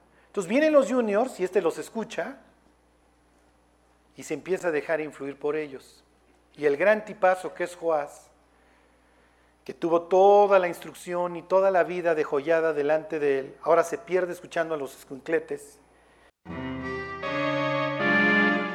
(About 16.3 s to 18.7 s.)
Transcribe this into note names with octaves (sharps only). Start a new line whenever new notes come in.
E2 C3
G4
C#3 D4 C#5 D#5
F#3 G#3 D4 F4 G#4 D5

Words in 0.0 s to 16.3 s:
Entonces vienen los juniors y este los escucha y se empieza a dejar influir por ellos. Y el gran tipazo que es Joás que tuvo toda la instrucción y toda la vida de joyada delante de él, ahora se pierde escuchando a los escuincletes.